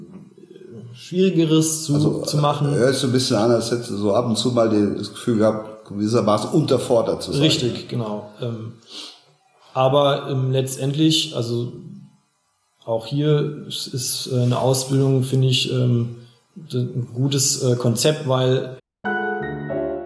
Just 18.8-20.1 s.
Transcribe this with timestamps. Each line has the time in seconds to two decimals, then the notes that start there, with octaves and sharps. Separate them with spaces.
19.04 G#3 F4 A4 F#5 B5 F#6
19.40 D2 A#6
19.69 D4 F4 G4 C#5 E5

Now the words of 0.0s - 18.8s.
Schwierigeres zu, also, zu machen. Hört so ein bisschen an, als hättest du so ab und zu mal das Gefühl gehabt, gewissermaßen unterfordert zu sein. Richtig, genau. Ähm, aber ähm, letztendlich, also auch hier ist äh, eine Ausbildung, finde ich, ähm, ein gutes äh, Konzept, weil